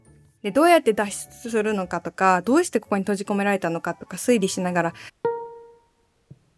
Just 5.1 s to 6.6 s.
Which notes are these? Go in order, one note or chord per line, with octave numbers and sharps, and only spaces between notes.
A#4